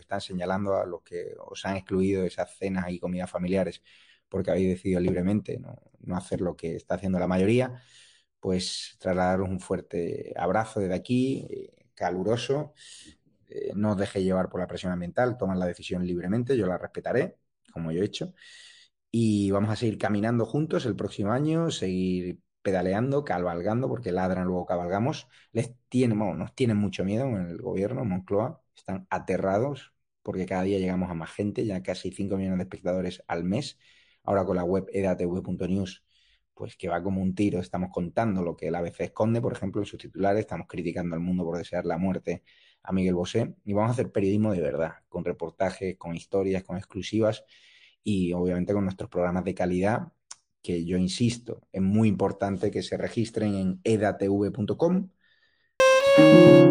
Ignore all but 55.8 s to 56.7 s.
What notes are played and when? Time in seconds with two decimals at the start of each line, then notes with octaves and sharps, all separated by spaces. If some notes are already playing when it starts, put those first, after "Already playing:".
Already playing: C5
56.03 C#5
56.18 D#3
56.32 F3
56.46 C#3